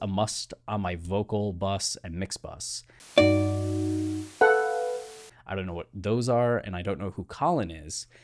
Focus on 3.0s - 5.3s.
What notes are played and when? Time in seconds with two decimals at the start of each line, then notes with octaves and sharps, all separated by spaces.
3.18 G2 D#4 F#4 D5
4.41 A4 B4 F5 F#5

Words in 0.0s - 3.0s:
A must on my vocal bus and mix bus.